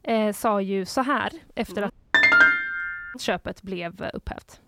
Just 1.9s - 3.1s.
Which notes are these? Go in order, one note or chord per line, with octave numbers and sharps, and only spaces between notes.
A6
C7
F6
G6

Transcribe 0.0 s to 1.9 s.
eh, sa ju så här efter Mm.